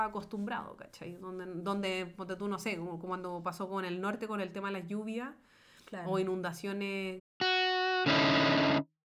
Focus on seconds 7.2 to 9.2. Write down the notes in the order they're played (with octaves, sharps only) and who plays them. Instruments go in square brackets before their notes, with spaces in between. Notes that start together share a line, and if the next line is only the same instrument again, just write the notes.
[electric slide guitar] F#4
D3 C#4 D#4 E4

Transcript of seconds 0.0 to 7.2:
acostumbrado, ¿cachai? Donde, donde tú, no sé, como cuando pasó con el norte con el tema de las lluvias o inundaciones